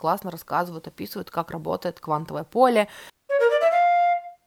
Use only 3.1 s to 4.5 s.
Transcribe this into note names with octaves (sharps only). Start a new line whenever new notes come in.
C#5
A#4
D5
E5
F5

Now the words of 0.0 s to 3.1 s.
классно рассказывают, описывают, как работает квантовое поле,